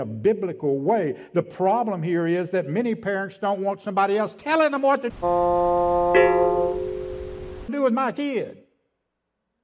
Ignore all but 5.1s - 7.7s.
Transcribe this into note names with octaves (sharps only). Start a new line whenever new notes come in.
F3
F#4 G#4 C5